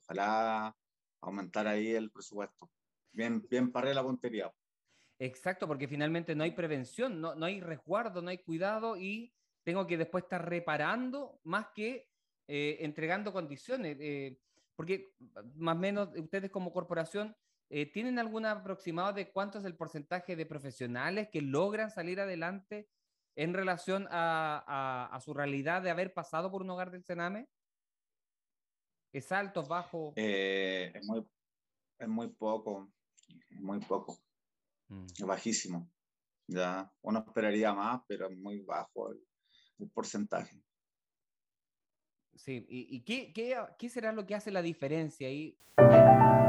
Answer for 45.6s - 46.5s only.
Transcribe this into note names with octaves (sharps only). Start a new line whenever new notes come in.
C2 A#2 G3 D5
E5
G5
A5